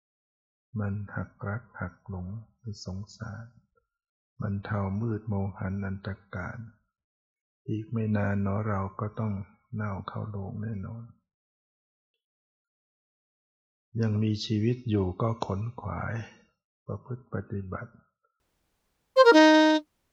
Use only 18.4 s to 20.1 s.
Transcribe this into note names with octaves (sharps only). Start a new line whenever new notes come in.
C5
A#4
D#4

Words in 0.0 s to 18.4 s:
มันหักรักหักหลงไปสงสารบรรเทามืดโมหันอันตรการอีกไม่นานเนาะเราก็ต้องเน่าเข้าโลงแน่นอนยังมีชีวิตอยู่ก็ขนขวายประพฤติปฏิบัติ